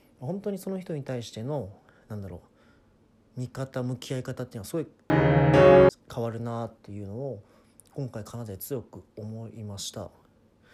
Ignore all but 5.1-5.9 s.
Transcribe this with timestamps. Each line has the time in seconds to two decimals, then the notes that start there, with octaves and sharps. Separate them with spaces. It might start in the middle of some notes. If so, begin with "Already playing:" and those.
Already playing: D#2 C#3 E3 D#4
5.54 C#2 C#3 F#3 C#4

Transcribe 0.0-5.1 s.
本当にその人に対してのなんだろう見方向き合い方っていうのはすごい